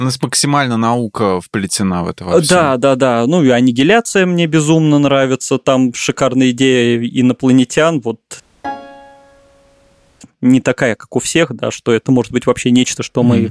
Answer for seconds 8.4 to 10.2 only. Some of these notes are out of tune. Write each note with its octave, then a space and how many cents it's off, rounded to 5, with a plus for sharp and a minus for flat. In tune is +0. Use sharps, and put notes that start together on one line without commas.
C#4 +0 F5 +0 G#5 +0